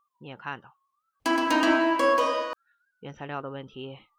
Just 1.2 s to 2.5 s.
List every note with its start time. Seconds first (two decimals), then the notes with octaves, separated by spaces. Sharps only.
1.26 E4
1.38 E4
1.50 D#4
1.63 E4
1.99 C#5
2.18 B4 D#5